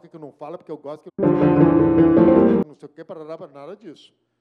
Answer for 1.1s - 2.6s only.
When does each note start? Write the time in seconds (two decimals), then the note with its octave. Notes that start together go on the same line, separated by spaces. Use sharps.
1.18 G3
1.23 D3 F3
1.41 D3 F3
1.56 D3
1.61 E3
1.79 D3
1.98 E3
2.17 F3 A3
2.28 C4
2.35 G3 A#3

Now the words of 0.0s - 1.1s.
o que, que não fala, porque eu gosto, que